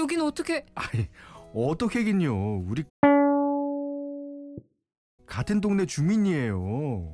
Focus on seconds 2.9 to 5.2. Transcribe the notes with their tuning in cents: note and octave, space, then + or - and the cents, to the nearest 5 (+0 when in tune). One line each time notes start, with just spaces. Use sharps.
C#4 +45